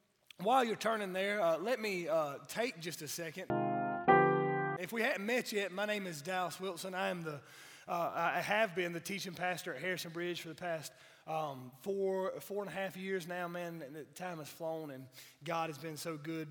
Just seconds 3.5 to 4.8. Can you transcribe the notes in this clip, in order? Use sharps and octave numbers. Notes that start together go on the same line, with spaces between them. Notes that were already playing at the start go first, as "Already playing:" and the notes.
Already playing: C3 D#3 G#3 F4
D3 F3 B3 G4 G5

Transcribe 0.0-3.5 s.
While you're turning there, uh, let me uh, take just a second.